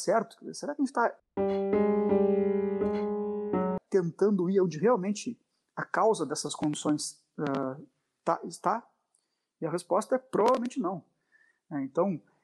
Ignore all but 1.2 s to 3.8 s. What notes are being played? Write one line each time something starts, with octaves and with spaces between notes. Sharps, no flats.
G3
G#3
G3
G#3
F#3